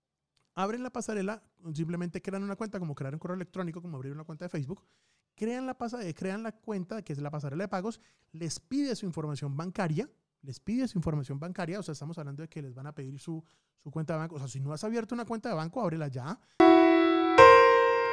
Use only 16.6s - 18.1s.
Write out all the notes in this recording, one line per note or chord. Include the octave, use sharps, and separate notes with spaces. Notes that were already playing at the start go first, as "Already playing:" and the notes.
Already playing: E4 F#4
A#4 C5